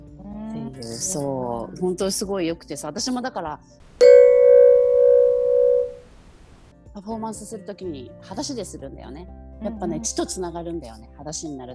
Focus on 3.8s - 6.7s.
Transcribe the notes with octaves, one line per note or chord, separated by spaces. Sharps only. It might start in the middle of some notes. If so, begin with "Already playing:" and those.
B4 C#5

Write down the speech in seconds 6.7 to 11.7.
パフォーマンスするときに裸足でするんだよね。やっぱね、血とつながるんだよね裸足になる。